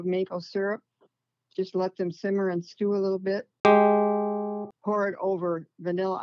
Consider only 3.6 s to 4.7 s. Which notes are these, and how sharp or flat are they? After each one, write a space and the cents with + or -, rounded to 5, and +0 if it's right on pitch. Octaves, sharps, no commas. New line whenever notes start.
G#3 +0 G4 +0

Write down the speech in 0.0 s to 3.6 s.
maple syrup, just let them simmer and stew a little bit,